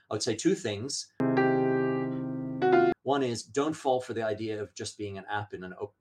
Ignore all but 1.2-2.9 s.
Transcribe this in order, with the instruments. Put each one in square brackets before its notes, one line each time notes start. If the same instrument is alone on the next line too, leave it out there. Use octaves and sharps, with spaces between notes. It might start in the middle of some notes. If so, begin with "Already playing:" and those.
Already playing: [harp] C3 D#3 C4 E4 [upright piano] G#4
[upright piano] G4
F#4
F4